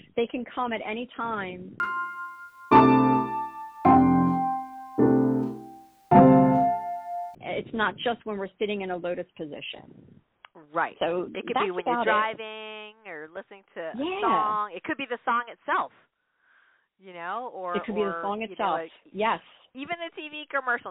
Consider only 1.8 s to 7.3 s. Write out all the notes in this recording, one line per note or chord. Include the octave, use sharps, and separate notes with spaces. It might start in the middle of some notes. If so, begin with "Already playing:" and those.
Already playing: C6 F6
C2 C3 A3 D4 A5 D6
F1 F2 F3 D4 G5 C6
C2 C3 A3 D4
D2 C3 G3 C4 F5 A5